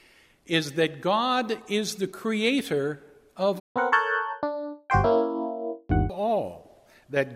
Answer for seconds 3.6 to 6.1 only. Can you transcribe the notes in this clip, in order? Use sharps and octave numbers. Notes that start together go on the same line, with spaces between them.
B3 C4 A#4 F#5
A4 A#4 C#5 A5 F#6 G6
D4
G1 F#4 G4 C5 G5
A#3 C#4 E4
G1 D#2 F#5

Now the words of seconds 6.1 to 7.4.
all that